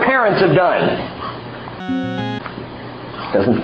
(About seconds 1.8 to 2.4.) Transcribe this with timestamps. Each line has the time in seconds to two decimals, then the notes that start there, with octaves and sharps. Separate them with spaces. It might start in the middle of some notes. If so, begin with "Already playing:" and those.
Already playing: F#3
1.89 C4
2.03 A#2
2.18 A#2 G#3